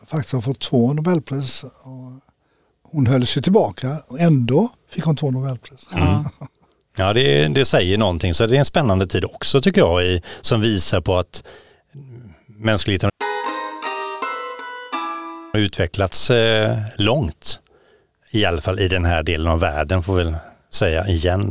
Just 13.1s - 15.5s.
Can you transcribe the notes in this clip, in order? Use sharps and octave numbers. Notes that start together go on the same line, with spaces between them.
G#4 B4 G#5 A#5
D#4 C5 A#5
G4 D#5 A#5 D#6
B4 C5 E5 C6
B4
E4 G#5 D6